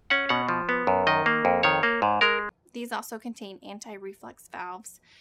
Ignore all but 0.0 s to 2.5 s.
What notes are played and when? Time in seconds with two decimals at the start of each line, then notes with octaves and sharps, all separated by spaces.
0.10 C#4 F#5
0.29 B2 F#5
0.49 F3
0.69 B3
0.87 F#2
1.07 D#3 D#5
1.26 A#3
1.45 F2
1.63 D#3 C#5
1.83 A#3
2.02 G#2
2.21 G#3 A#4